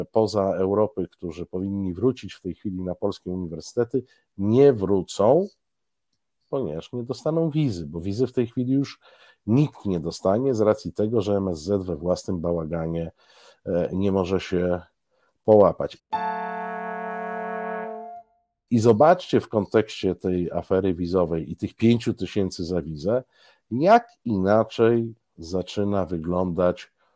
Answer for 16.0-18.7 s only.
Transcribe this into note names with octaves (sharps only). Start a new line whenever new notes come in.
F#3 A3 F5 A5